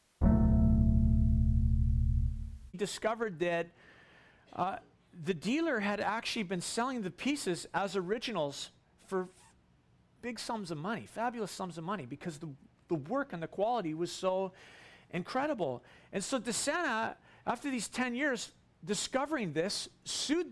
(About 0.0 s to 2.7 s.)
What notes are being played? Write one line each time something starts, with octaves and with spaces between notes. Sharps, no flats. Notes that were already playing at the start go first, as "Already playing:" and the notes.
D1 B1 F#3 A3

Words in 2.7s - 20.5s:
discovered that uh, the dealer had actually been selling the pieces as originals for big sums of money, fabulous sums of money, because the, the work and the quality was so incredible. And so Dossena, after these 10 years, discovering this, sued